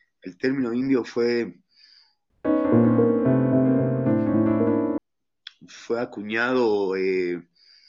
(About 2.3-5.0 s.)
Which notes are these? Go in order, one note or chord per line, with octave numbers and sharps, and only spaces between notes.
B3 C#4 D#4
C4 D4
A#2
C#4 D#4
A#3
C4
C3 A3 B3
C3
A#3 C4
C3
A2 C4 D4
C#4 D#4
A2
D4 E4
A#3
D4 E4